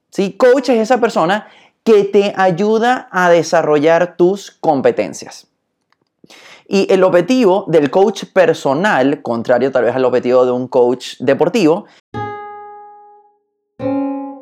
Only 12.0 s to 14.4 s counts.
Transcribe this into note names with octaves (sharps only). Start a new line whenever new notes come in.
G#4
C4 C#4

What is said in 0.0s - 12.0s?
¿sí? Coach es esa persona que te ayuda a desarrollar tus competencias. Y el objetivo del coach personal, contrario tal vez al objetivo de un coach deportivo,